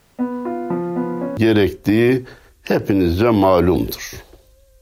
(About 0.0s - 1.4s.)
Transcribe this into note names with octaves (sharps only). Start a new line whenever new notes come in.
B3
F4
F3
B3
C#4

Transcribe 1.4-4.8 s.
gerektiği hepinizce malumdur.